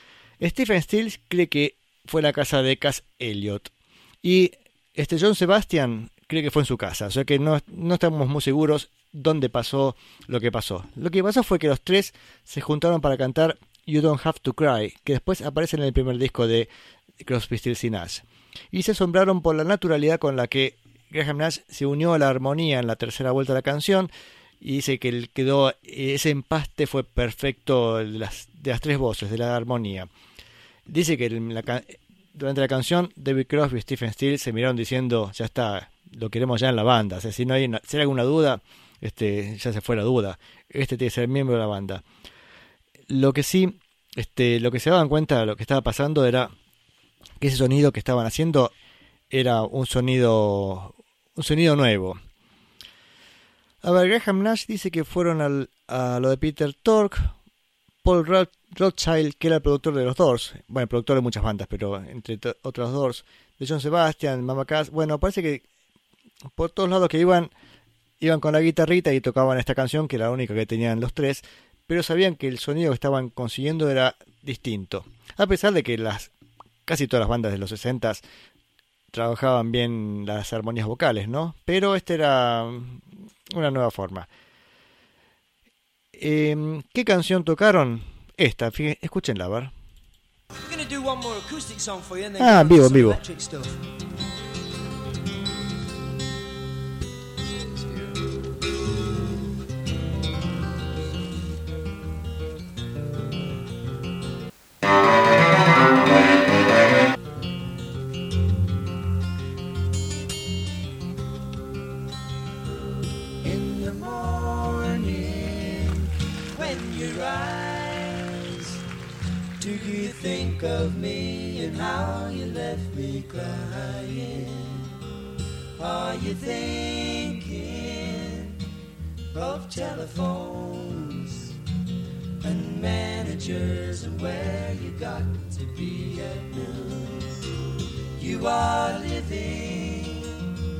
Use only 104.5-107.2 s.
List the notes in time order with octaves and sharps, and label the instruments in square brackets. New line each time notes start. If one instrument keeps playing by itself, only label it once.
[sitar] G2
A2
A2
E3
F#3
E3
C3
G2
F#2
G2
A2
B2